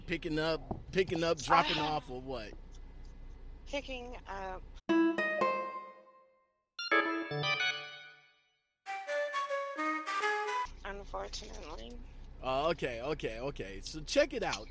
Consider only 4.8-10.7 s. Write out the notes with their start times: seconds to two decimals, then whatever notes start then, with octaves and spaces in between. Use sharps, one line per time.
4.89 E4
5.18 D#5
5.41 C5
6.79 F6
6.92 E4 G#4 A4 C#5 D5
7.05 E4
7.31 D3 A6
7.43 D5 G5 B5 D6 D#6
7.60 F#5 G#5 F#6
8.87 G5
9.07 D5
9.33 C#6
9.49 C#5
9.77 D#4
10.06 D6
10.22 G#4
10.47 B5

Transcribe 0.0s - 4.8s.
Picking up, picking up, dropping off, or what? Picking up,